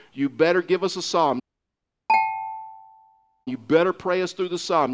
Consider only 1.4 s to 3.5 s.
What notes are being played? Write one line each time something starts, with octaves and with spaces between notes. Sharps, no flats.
G5 A5